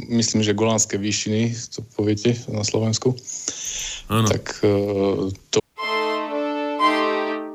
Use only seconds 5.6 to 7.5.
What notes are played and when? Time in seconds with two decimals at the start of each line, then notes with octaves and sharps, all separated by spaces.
5.81 A3 D#4 A4 C6
6.30 D4 A4
6.80 A3 D#4 G4 C6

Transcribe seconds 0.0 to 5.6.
myslím, že Golánske výšiny, to poviete na Slovensku, Tak e, to